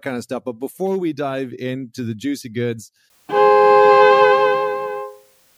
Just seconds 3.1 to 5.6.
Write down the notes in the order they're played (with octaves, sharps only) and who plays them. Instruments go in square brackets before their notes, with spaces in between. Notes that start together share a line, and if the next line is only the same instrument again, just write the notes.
[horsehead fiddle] G#4 C5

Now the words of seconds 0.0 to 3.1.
kind of stuff. But before we dive into the juicy goods,